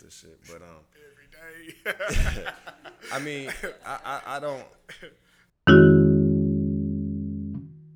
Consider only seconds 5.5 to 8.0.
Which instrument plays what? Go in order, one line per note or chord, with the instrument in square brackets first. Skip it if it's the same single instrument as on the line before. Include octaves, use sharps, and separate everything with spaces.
[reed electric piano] F2 G#3 C#4 [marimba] D#3 E4 F#4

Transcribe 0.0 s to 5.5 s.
this shit, but um. Every day. I mean, I, I, I don't